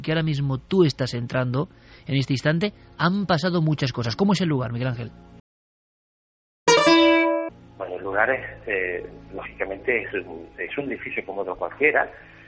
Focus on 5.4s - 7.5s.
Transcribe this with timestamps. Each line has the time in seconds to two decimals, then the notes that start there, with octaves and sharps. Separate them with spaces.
6.68 A#4
6.77 D5
6.86 E4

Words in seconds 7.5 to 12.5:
Bueno, el lugar es, eh, lógicamente, es un, es un edificio como otro cualquiera,